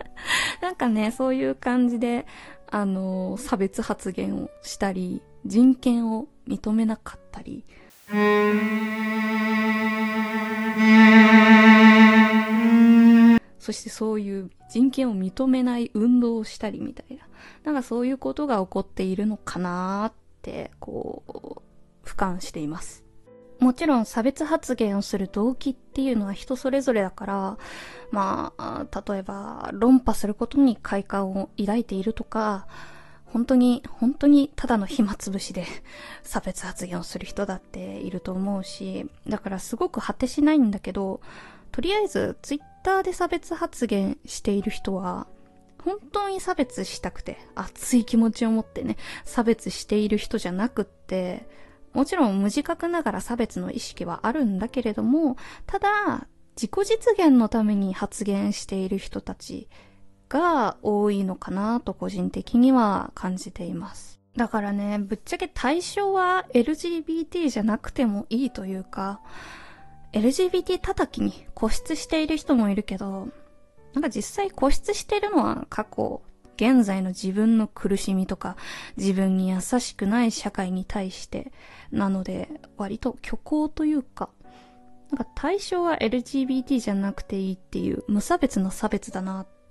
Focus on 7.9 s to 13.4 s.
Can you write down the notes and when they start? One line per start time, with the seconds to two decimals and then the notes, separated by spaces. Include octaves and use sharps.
8.11 G#3
8.55 A3
10.76 A3
12.55 A#3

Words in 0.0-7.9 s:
なんかね、そういう感じで、あの、差別発言をしたり、人権を認めなかったり、